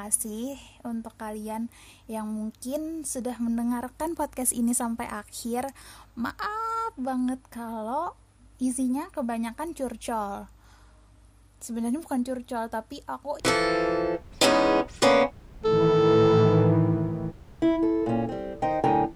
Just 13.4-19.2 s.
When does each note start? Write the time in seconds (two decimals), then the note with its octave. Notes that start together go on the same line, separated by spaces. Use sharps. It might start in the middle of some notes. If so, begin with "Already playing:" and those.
13.45 E3 F3 A4
14.41 E2 E3 G#3 B3 C#4 D#4
15.02 D3 A#3 B3 C#4
15.65 A2 D#3 E3 A4
17.62 E4
17.83 A4
18.06 A#2 C#4
18.29 G3 C4
18.62 D#3 D#4 C5 G5
18.84 F#2 A2 D3 G5 G#5 A#5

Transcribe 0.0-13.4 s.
kasih untuk kalian yang mungkin sudah mendengarkan podcast ini sampai akhir. Maaf banget kalau isinya kebanyakan curcol sebenarnya bukan curcol tapi aku